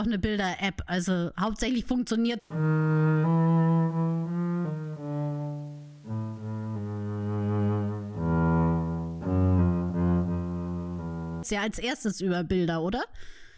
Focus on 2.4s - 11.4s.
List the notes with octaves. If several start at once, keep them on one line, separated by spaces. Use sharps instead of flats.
D#3
E3
E3
F3
D#3
D3
A2
A2
G#2
E2
F#2
F2
F2
F2
E2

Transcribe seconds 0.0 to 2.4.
auch eine Bilder-App. Also hauptsächlich funktioniert